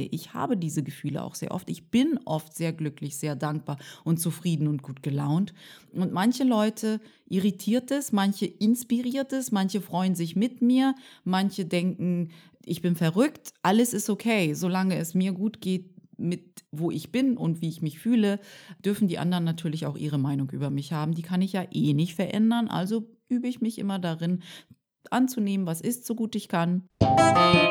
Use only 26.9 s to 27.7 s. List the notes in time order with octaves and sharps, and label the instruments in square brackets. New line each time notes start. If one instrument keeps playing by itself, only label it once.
[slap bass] G#2 C3 D#3 [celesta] E5 G5
[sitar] E4
[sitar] F3 [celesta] D#6
[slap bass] E3 D4 [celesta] D#5 D#7